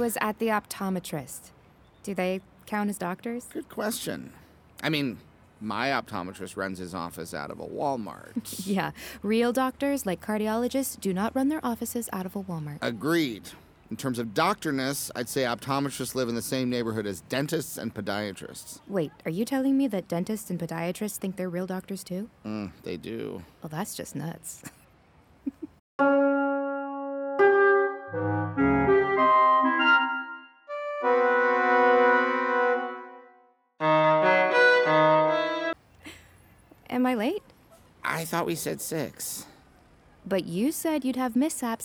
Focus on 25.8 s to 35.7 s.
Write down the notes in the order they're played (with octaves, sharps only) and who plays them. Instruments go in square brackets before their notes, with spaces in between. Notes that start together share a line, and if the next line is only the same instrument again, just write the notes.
[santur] C#4
G4
[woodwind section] G#2 E3
D2 C#3 F#3 C#4 G#4
G4
C4 D#5 C6
C4 E4
C4 A#5 F6
[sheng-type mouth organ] D5
B3 C4 F#4 B4
[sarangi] D#3
F#3
B4
D#3
E4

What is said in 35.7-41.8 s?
Am I late? I thought we said six. But you said you'd have mishaps